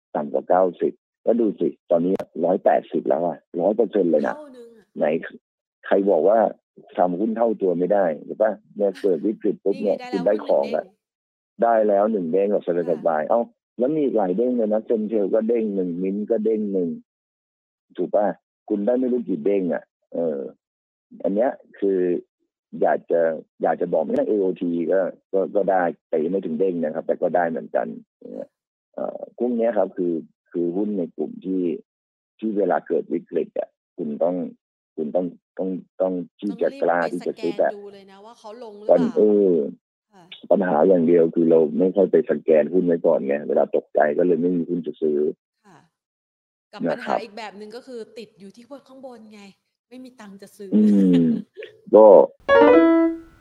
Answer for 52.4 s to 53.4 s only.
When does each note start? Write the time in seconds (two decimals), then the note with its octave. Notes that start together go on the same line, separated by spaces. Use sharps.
52.49 C#5
52.55 A#4
52.61 D4
52.67 B4
52.73 E4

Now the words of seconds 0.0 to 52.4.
ต่ำกว่าเก้าสิบแล้วดูสิ ตอนนี้ร้อยแปดสิบแล้วอะร้อยเปอร์เซ็นเลยนะเท่านึงอะไหนใครบอกว่าทำหุ้นเท่าตัวไม่ได้หรือป่ะเนี่ยเกิดวิกฤตปุ๊บเนี่ยคุณได้ของแล้อะได้แล้วหนึ่งเด้งกับสบายสบายๆเอ้าแล้วมีอีกหลายเด้งเลยนะเซนเทลก็เด้งหนึ่งมินก็เด้งหนึ่งถูกป่ะคุณได้ไม่รู้กี่เด้งอะเอออันเนี้ยคืออยากจะ อยากจะบอกไม่ใช่ AOT ก็ ก็ก็ได้แต่ยังไม่ถึงเด้งนะครับ แต่ก็ได้เหมือนกันเนี่ยเอ่อพวกเนี้ยครับคือคือหุ้นในกลุ่มที่ที่เวลาเกิดวิกฤตอะคุณต้องคุณต้องต้องต้องที่จะกล้าที่จะซื้อต้แต่งรีบไปสแกนดูเลยนะว่าเขาลงหรือตอนเปล่าเออค่ะปัญหาอย่างเดียวคือเราไม่ค่อยไปสแกนหุ้นไว้ก่อนไงเวลาตกใจก็เลยไม่มีหุ้นจะซื้อค่ะกับนะปัญครัหาบอีกแบบหนึ่งก็คือติดอยู่ที่พวกข้างบนไงไม่มีตังค์จะซื้ออืมก็